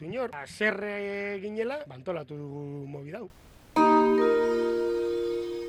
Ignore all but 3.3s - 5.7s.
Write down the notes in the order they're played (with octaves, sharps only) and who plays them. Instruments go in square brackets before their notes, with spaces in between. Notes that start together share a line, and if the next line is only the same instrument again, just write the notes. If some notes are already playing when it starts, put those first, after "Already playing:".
[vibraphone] A#3 G4 B5 [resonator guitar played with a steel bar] D#4
[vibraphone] F4 A#4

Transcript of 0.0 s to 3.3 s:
inor. Zerre ginela, bantolatu dugu mobidau.